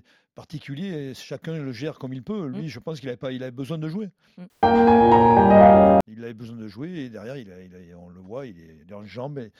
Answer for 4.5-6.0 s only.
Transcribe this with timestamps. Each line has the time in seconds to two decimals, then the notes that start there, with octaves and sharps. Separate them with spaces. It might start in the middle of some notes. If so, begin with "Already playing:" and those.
4.63 A#3 G5
4.87 G#5
5.00 A#2
5.12 A#5
5.36 G3 G5
5.50 D#5
5.61 F5
5.73 C#4